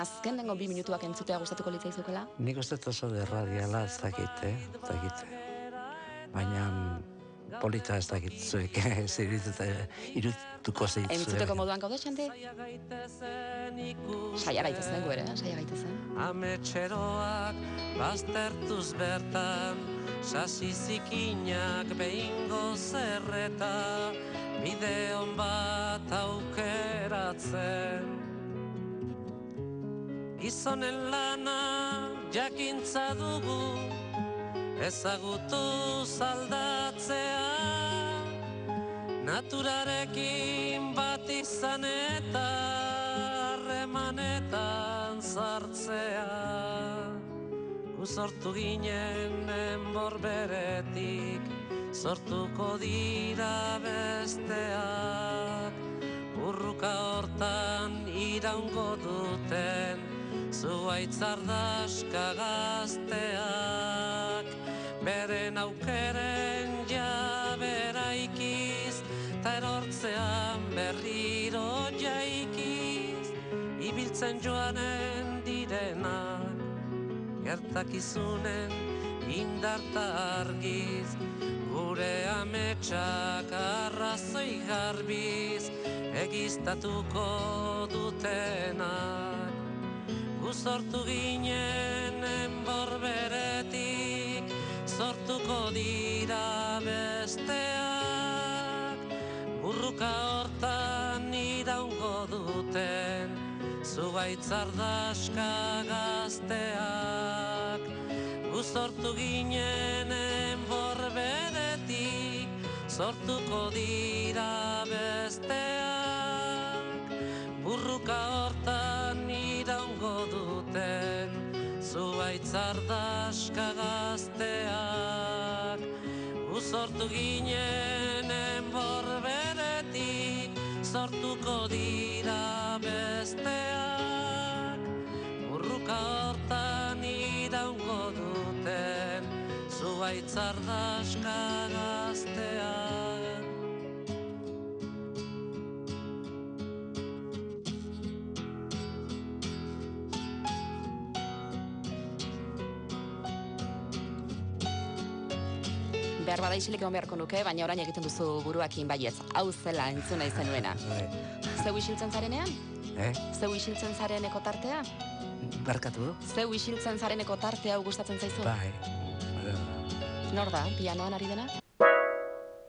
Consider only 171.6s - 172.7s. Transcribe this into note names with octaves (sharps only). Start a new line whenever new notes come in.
B4 C#5 D#5 E5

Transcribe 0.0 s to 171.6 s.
azken dengo bi minutuak entzutea gustatuko litzaizukela? Nik uste oso derradiala ez dakit, eh? ez dakit. Baina mm, polita ez dakit zuek, ez irudituta, irutuko zeitzue. Entzuteko moduan gaude, ikus Saia gaitezen gu ere, eh? saia gaitezen. Ametxeroak baztertuz bertan Sasi zikinak behingo zerreta Bideon bat aukeratzen Gizonen lana jakintza dugu Ezagutu zaldatzea Naturarekin bat izan eta harremanetan sartzea. Uzortu ginen enbor beretik Sortuko dira besteak. Urruka hortan iraungo duten Zuaitzardaska gazteak. Beren aukeren erortzean berriro jaikiz Ibiltzen joanen direnak Gertakizunen indarta argiz Gure ametsak arrazoi garbiz Egiztatuko dutenak. Guzortu ginen enbor beretik Sortuko dira besteak Burruka hortan iraungo duten Zubaitzardaska gazteak. Guzortu ginen enbor beretik Sortuko dira besteak. Burruka hortan iraungo duten Zuaitzardaska gazteak Uzortu ginen enbor beretik Sortuko dira besteak. Burruka hortan iraungo duten gazteak Behar bada isilik egon beharko nuke, baina orain egiten duzu buruakin baietz. Hau zela entzun nahi zenuena. Bai. Zeu isiltzen zarenean? Eh? Zeu isiltzen zareneko tartea? Barkatu? Zeu isiltzen zareneko tartea gustatzen zaizu? Bai. Nor da, pianoan ari dena?